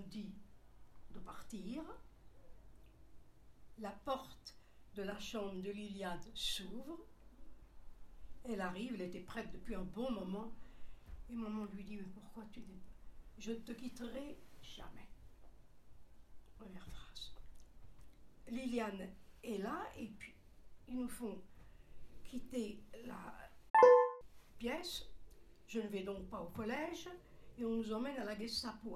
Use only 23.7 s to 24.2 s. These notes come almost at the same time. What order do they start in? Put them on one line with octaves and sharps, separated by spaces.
A5 C6 B4